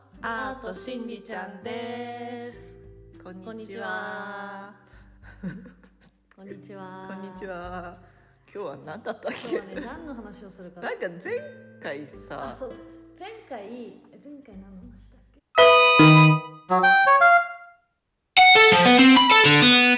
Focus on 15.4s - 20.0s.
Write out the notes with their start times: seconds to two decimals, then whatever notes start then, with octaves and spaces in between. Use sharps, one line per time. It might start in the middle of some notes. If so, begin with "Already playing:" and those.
15.58 B4 E5 B5 D#6
15.99 D#3
16.70 F#3
16.83 G5
17.07 C#5
17.21 F5
18.39 F#5
18.56 A4
18.73 F3
18.86 B3
18.99 C4
19.17 B5
19.32 A4
19.46 D3
19.62 B3